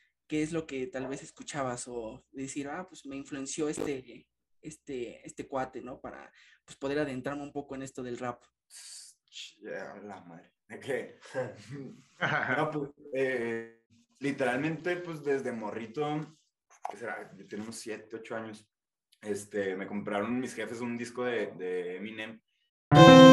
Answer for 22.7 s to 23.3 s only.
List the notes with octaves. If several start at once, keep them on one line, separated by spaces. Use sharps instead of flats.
D3
E3 C5
C4